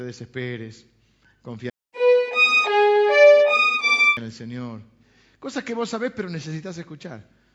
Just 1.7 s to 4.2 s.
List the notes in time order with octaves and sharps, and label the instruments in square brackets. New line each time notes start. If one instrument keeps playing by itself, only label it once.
[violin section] B4
D#6
G#4
D5
D#6
D6